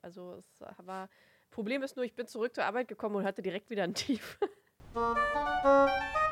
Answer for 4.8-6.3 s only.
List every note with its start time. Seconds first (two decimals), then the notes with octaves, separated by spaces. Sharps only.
4.95 A#3
5.16 D5
5.34 D4
5.46 F#5
5.64 C#4
5.87 G5
6.00 A5
6.15 D#5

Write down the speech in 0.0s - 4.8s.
Also es war Problem ist nur, ich bin zurück zur Arbeit gekommen und hatte direkt wieder ein Tief.